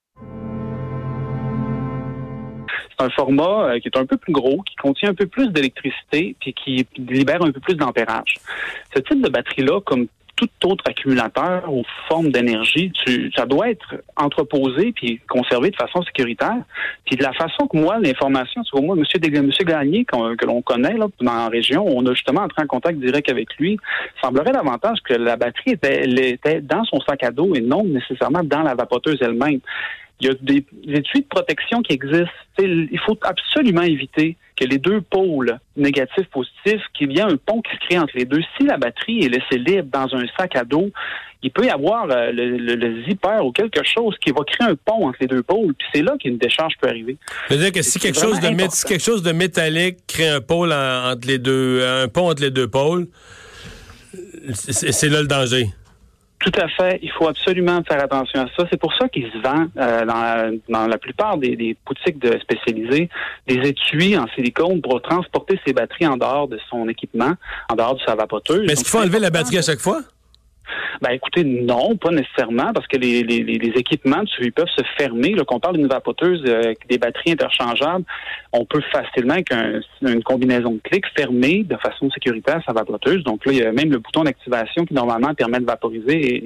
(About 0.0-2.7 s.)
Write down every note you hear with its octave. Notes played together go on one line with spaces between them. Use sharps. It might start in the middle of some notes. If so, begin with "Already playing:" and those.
F#1 C3 A3 C4